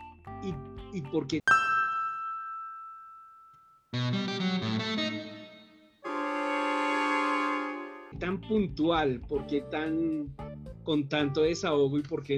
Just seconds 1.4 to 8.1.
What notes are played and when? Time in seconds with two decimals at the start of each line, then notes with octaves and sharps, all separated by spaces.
1.48 E6 G6
3.94 B2
4.13 G3
4.28 G4
4.40 F#3
4.62 A2
4.79 A3
4.98 D#4
6.05 D4 F4 G4 G#4 C5 C#5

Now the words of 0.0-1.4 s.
y y por qué